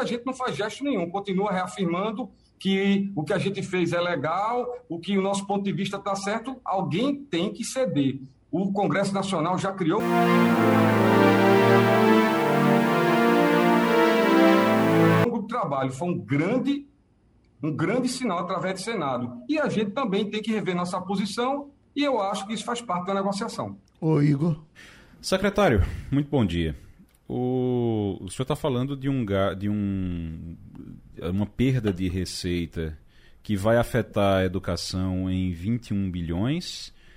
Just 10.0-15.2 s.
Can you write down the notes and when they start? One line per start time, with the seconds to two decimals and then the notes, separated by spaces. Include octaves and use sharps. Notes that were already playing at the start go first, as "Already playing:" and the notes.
Already playing: A#2 F3 A#3 F4
10.33 A2 E3 A3 C4
10.80 A2 G3 D4 G4 A#4
11.26 A#2 G3 A#3 E4 G4
11.73 A3 E4 A4
12.20 D3 G3 A#3
12.66 E3 A#3 F4
13.12 F3 A#3 D4
13.59 A3 E4 A#4
14.06 G3 C4 E4
14.53 A2 E3 A3